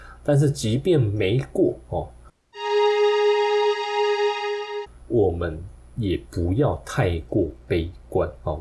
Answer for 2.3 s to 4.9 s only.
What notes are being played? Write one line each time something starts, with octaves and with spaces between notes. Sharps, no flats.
G#4 A#5